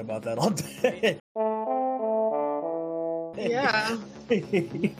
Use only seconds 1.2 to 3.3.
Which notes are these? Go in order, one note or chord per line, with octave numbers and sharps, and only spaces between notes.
A3
C4
A3
D3
E3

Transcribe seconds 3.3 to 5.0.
Yeah.